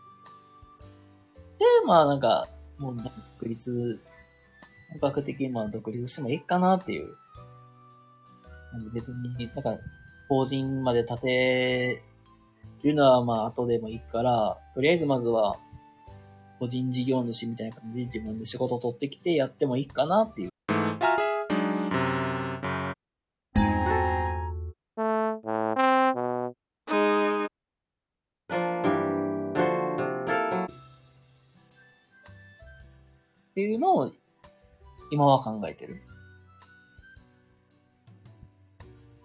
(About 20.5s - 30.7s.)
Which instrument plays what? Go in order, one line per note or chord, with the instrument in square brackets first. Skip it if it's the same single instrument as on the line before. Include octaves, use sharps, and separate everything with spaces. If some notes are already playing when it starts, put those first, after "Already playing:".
[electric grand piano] G#2 E3 A3
F4 F#4 E5 G#5 A#5 F6
G#4 E5
F#3 G#3 D4 D#4
F#2 C3
F#2 C#3
[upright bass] E2 F4 [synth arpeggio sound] G2 G#3 D#4 [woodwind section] C4 G#5 A#5
[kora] F#4 A4
[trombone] A3
A2
C4
B2
[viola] G#3 D#4
[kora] F3 A#3 D4 B4
G2 E3 G4
D3 F3 F#4 C5
C3
A#3 E4 A4 F5
F#3 E4